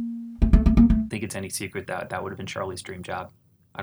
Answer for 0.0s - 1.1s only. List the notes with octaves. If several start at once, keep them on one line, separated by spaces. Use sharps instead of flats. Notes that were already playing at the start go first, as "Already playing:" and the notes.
Already playing: A#3
A3
A3
A3
A#3
A3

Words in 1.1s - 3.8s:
think it's any secret that that would have been Charlie's dream job. I